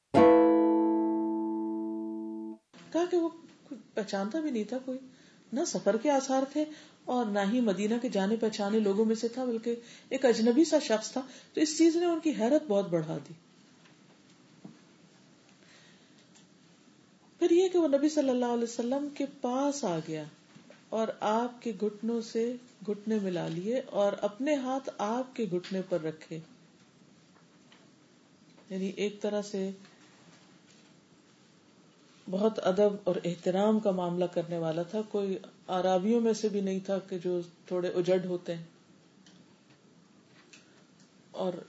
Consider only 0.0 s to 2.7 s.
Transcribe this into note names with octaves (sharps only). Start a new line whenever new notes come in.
A3 E4 B4 E5 F5 A5